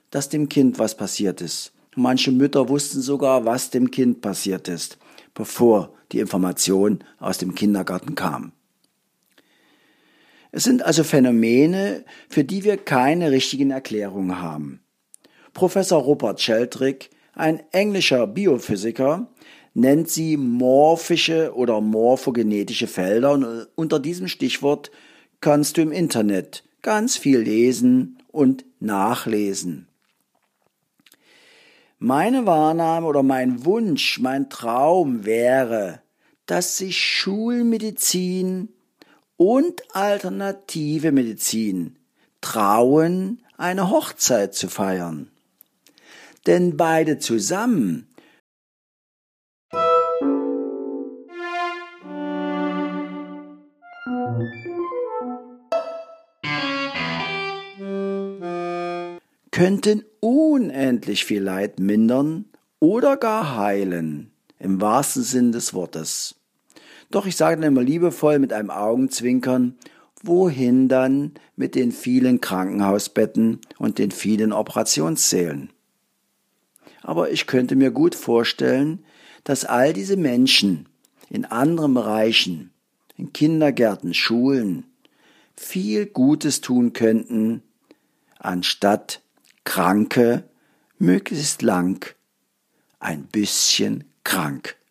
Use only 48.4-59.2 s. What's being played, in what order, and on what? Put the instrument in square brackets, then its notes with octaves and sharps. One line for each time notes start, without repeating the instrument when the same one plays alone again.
[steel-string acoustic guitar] B4 [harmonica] E5
[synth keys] C4 C#4 F4 G4 A4 B4
[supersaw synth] F4
[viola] F#3 D4
[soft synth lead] F5
F6
B3
A#2
A6
D7
F4
C6
B4
A4
B3
[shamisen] E5
[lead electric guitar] D3
C#4
E2
G4
[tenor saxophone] G3
F3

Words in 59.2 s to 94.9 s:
könnten unendlich viel Leid mindern oder gar heilen, im wahrsten Sinn des Wortes. Doch ich sage dann immer liebevoll mit einem Augenzwinkern, wohin dann mit den vielen Krankenhausbetten und den vielen Operationssälen? Aber ich könnte mir gut vorstellen, dass all diese Menschen in anderen Bereichen, in Kindergärten, Schulen, viel Gutes tun könnten, anstatt Kranke möglichst lang ein bisschen krank